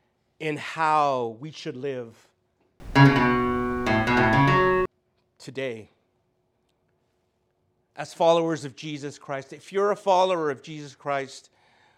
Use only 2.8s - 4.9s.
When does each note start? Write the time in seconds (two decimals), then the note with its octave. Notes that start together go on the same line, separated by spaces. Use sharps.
2.95 C#3
3.05 B2
3.16 B2
3.86 A2
4.07 B2
4.17 A2
4.33 C#3
4.47 F#3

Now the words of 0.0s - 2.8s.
in how we should live